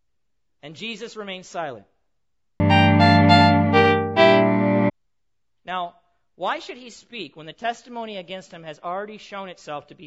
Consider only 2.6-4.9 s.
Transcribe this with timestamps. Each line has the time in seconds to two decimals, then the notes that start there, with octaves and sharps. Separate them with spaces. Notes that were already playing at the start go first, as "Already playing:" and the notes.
Already playing: G2 E3 A3 D4
2.69 G5 A#5
2.99 F5 A5
3.28 F5 A5
3.72 G4 A#4
4.16 A#2 G3 D4 E4 G4